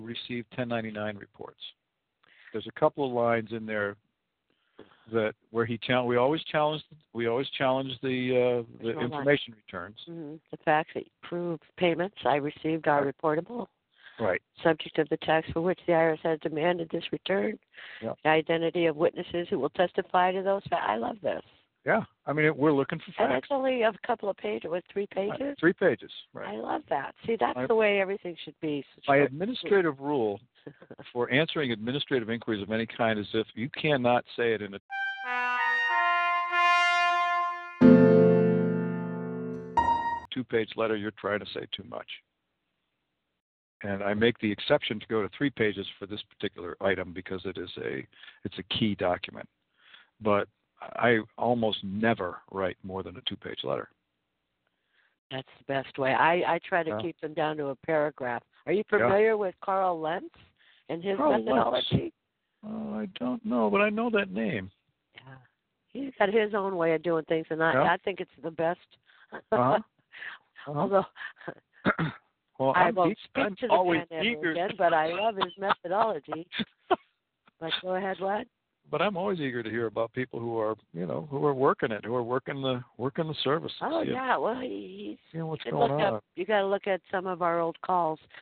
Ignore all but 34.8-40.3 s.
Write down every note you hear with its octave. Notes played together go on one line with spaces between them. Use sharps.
G5
B3
A#5
F4
F4
F4
B2 F3 A3
A#5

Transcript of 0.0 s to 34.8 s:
received 1099 reports. There's a couple of lines in there that where he challenge. We always challenge. We always challenge the uh, the information returns. hmm The facts that prove payments I received are reportable, Right. subject of the tax for which the IRS has demanded this return. Yep. The identity of witnesses who will testify to those. I love this. Yeah. I mean, it, we're looking for And facts. it's only a couple of pages, with three pages. Right. Three pages. Right. I love that. See, that's I- the way everything should be. Short. administrative rule for answering administrative inquiries of any kind is if you cannot say it in a